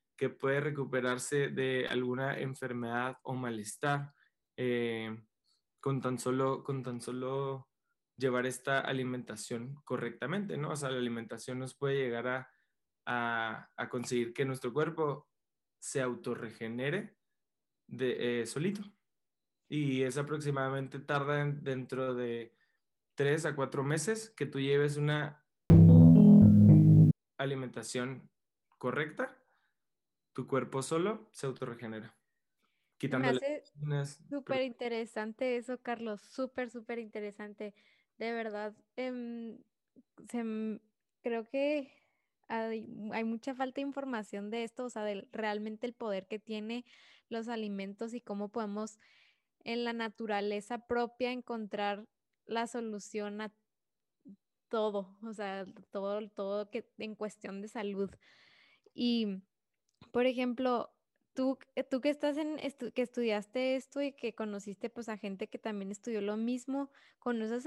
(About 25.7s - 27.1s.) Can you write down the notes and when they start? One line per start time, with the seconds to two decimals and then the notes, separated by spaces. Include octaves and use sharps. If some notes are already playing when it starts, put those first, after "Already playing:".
Already playing: G2 E3
25.89 B3
26.15 G#3
26.42 G#2
26.69 D#3